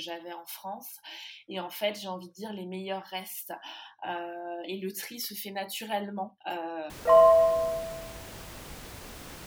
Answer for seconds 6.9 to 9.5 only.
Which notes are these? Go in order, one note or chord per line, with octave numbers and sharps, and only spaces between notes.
B4 E5 C6